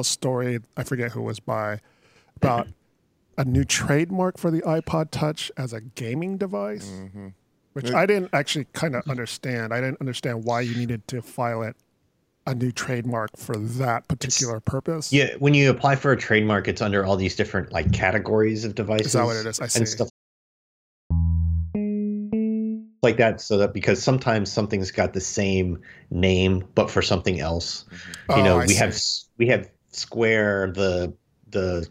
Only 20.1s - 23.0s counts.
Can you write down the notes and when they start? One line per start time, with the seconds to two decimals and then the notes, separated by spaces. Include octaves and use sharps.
21.10 E2
21.75 G#3
22.33 A3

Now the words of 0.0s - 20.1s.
a story I forget who was by about a new trademark for the iPod Touch as a gaming device, mm-hmm. which I didn't actually kind of understand. I didn't understand why you needed to file it a new trademark for that particular purpose. Yeah, when you apply for a trademark, it's under all these different like categories of devices. Is that what it is? I see. And stuff